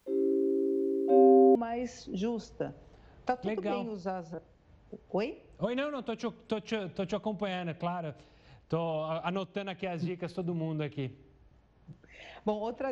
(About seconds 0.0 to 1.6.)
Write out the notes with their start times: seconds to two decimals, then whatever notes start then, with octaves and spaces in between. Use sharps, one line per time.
0.06 C#4 E4 G4 C5
1.08 C4 G4 C#5 F5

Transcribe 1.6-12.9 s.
mais justa. Tá tudo Legal. bem usar. Oi? Oi, não, não, tô te, tô te, tô te acompanhando, claro. Tô anotando aqui as dicas, todo mundo aqui. Bom, outra